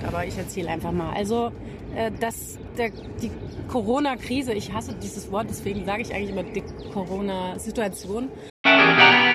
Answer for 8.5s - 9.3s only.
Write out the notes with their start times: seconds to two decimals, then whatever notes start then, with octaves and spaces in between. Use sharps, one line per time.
8.65 C#4 A#4 E5 F#5 G5 A5
8.78 E2 G4 G#4 A#4 D5
8.97 B2 G4 D5 F#5 G5 A#5
9.12 B3